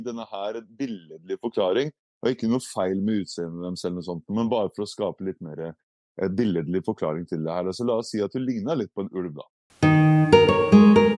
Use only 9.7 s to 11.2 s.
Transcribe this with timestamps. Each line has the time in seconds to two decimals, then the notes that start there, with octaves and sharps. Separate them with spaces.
9.83 D#3
10.32 A#4
10.49 C#5
10.72 G#3
10.96 A#4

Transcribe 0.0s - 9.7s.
denne her en billedlig forklaring. Og ikke noe feil med utseendet deres, eller noe sånt, men bare for å skape litt mer et billedlig forklaring til det her. Så la oss si at du ligna litt på en ulv, da.